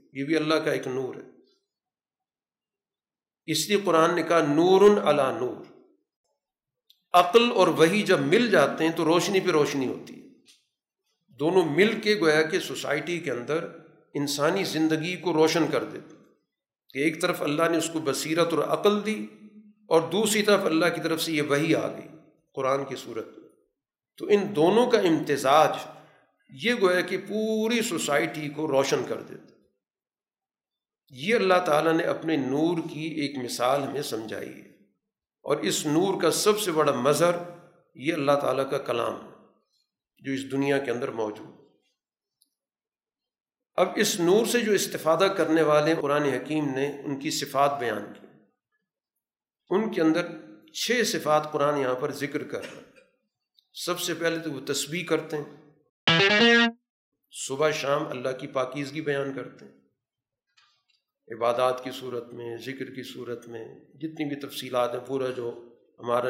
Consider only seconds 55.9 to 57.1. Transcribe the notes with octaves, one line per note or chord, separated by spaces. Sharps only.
E3
G3
G#3
A#3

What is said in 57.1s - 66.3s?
صبح شام اللہ کی پاکیزگی بیان کرتے ہیں۔ عبادات کی صورت میں، ذکر کی صورت میں، جتنی بھی تفصیلات ہیں، پورا جو ہمارا